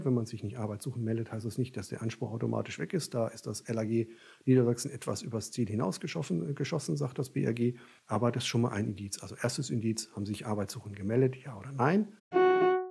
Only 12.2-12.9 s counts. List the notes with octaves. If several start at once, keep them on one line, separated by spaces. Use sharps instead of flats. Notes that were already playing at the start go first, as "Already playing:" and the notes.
F#4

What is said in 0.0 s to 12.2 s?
Wenn man sich nicht Arbeitssuchen meldet, heißt das nicht, dass der Anspruch automatisch weg ist. Da ist das LAG Niedersachsen etwas übers Ziel hinausgeschossen, geschossen, sagt das BRG. Aber das ist schon mal ein Indiz. Also erstes Indiz, haben sich Arbeitssuchen gemeldet, ja oder nein?